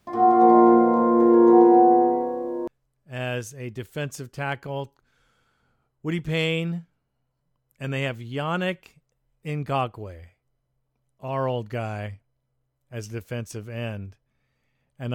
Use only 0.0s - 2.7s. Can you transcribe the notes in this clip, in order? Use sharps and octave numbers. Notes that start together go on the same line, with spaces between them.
F4
A#2 F#4
F4
F3 A#3
D#4
A#2 B4
F3 A#3
C#3 A#4
C#5
F3 B3 B4
B4
C#3